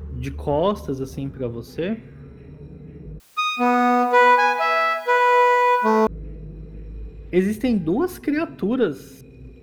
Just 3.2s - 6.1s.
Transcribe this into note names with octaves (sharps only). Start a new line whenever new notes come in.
D#6
B3
B4
G#5
E5
B4
A3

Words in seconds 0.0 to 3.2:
de costas assim para você